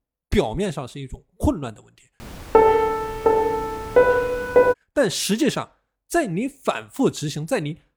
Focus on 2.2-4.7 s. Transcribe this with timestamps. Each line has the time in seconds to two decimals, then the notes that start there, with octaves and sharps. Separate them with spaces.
2.55 A4
3.26 A4
3.96 B4
4.56 B4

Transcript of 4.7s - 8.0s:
但实际上在你反复执行，在你